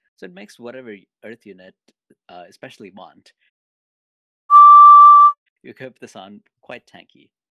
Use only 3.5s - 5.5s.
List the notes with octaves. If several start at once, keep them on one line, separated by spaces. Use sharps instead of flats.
D6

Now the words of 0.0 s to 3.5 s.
So it makes whatever Earth unit, uh, especially Mont,